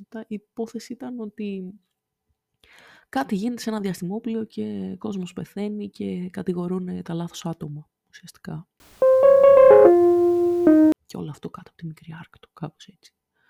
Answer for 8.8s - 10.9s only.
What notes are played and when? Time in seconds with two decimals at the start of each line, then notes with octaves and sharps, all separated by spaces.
9.02 C5
9.23 C#5
9.44 C#5
9.57 C5
9.71 G#4
9.85 F4
10.67 D#4